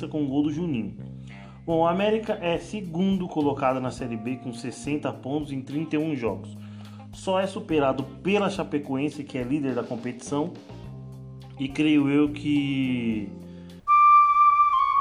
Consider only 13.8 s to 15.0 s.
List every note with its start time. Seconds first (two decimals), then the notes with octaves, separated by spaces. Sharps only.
13.88 D6
14.73 C6
14.79 C#6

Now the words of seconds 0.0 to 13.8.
com o gol do Juninho. Bom, o América é segundo colocado na Série B com 60 pontos em 31 jogos. Só é superado pela Chapecoense, que é líder da competição, e creio eu que